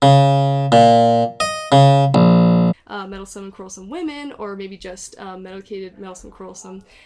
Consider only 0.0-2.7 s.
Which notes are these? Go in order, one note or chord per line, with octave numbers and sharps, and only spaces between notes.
C#3
A#2
D#5
C#3
A#1